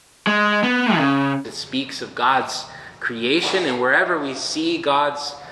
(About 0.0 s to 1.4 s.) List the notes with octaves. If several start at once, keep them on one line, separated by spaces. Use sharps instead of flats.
G#3
B3
D#3
C#3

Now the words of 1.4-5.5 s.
it speaks of God's creation, and wherever we see God's